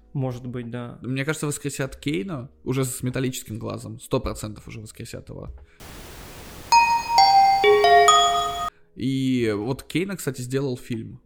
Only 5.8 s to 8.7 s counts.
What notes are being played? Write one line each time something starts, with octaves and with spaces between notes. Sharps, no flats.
A#5
G5
G#4
F5
D#6